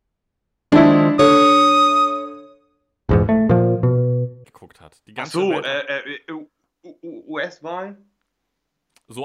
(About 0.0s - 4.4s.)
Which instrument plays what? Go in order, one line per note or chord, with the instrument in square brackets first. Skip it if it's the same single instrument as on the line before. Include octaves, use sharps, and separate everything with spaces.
[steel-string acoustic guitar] D#3 F3 G#3 [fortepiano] D4 E4
[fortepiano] D3 [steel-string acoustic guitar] C#5 [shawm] D#6
[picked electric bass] A#1 E2 G#2
A3
A#2 F3
B2